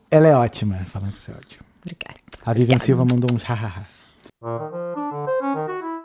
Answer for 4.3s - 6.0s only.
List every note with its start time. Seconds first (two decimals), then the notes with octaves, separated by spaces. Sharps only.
4.44 A#2
4.59 D#3
4.72 F3
4.96 D4
5.12 D3
5.27 C5
5.42 C#4
5.55 D#3
5.68 F#4
5.82 E4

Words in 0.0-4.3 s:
Ela é ótima, falando que você é ótimo. Obrigada. A Vivian Silva mandou uns hahaha.